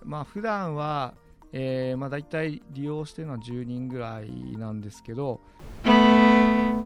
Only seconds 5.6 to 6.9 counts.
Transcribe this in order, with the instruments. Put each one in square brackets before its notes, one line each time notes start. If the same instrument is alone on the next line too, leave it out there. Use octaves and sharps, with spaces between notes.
[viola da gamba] A3 B3